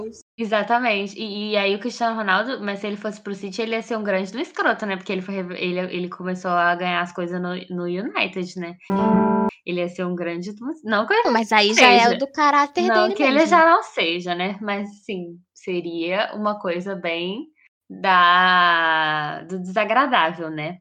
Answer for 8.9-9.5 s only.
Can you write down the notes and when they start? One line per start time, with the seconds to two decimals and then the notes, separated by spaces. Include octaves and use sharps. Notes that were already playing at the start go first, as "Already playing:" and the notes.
Already playing: G3
8.99 A3
9.13 G3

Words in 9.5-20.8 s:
Ele ia ser um grande. do- Não que ele, Mas aí já é Seja, o do caráter não dele que ele mesmo. já não seja, né? Mas sim, seria uma coisa bem da do desagradável, né?